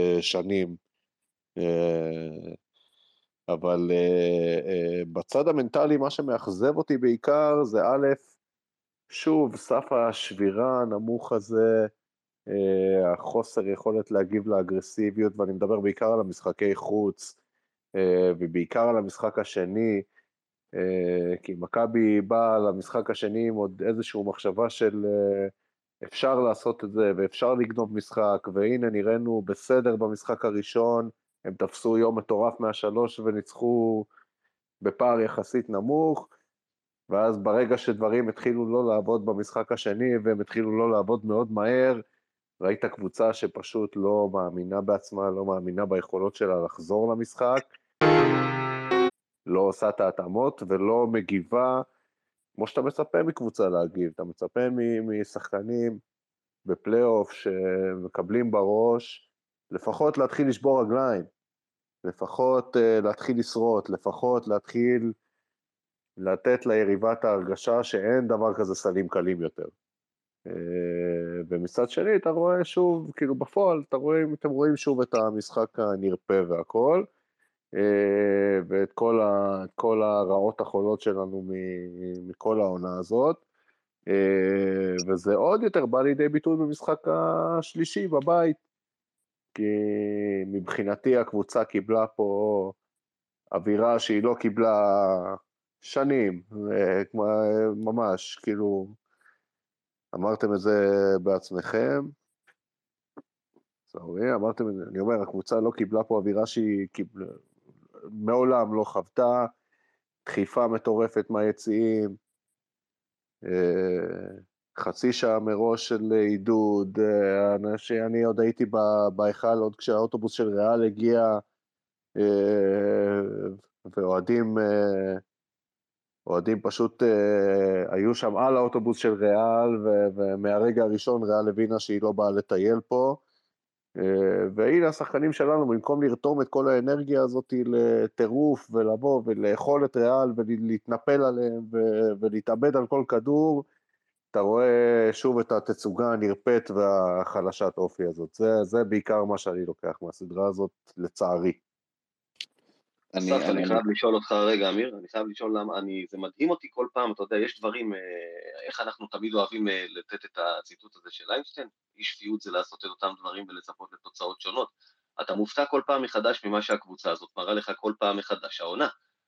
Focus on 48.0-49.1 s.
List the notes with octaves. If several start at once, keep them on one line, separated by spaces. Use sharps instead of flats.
D#3 F4 G#4 A4
C3
C4 F#4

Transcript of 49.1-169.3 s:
לא עושה את ההתאמות ולא מגיבה כמו שאתה מצפה מקבוצה להגיב, אתה מצפה משחקנים בפלייאוף שמקבלים בראש, לפחות להתחיל לשבור רגליים, לפחות uh, להתחיל לשרוט, לפחות להתחיל לתת ליריבה את ההרגשה שאין דבר כזה סלים קלים יותר. אה, ומצד שני אתה רואה שוב, כאילו בפועל, אתה רואה, אתם רואים שוב את המשחק הנרפה והכל, אה, ואת כל, ה, כל הרעות החולות שלנו מכל העונה הזאת, וזה עוד יותר בא לידי ביטוי במשחק השלישי בבית, כי מבחינתי הקבוצה קיבלה פה אווירה שהיא לא קיבלה שנים, ממש, כאילו, אמרתם את זה בעצמכם, סורי, אמרתם אני אומר, הקבוצה לא קיבלה פה אווירה שהיא קיבלה, מעולם לא חוותה, דחיפה מטורפת מהיציעים, אה, חצי שעה מראש של עידוד, אה, שאני עוד הייתי בהיכל עוד כשהאוטובוס של ריאל הגיע, אה, ואוהדים אוהדים פשוט אה, היו שם על האוטובוס של ריאל, ומהרגע הראשון ריאל הבינה שהיא לא באה לטייל פה. אה, והנה השחקנים שלנו, במקום לרתום את כל האנרגיה הזאת לטירוף ולבוא ולאכול את ריאל ולהתנפל עליהם ולהתאבד על כל כדור, אתה רואה שוב את התצוגה הנרפית והחלשת אופי הזאת. זה, זה בעיקר מה שאני לוקח מהסדרה הזאת, לצערי. אני, אני, אני חייב לשאול אותך רגע, אמיר, אני חייב לשאול למה, אני, זה מדהים אותי כל פעם, אתה יודע, יש דברים, אה, איך אנחנו תמיד אוהבים אה, לתת את הציטוט הזה של איינשטיין, אי שפיות זה לעשות את אותם דברים ולצפות לתוצאות שונות. אתה מופתע כל פעם מחדש ממה שהקבוצה הזאת מראה לך כל פעם מחדש, העונה.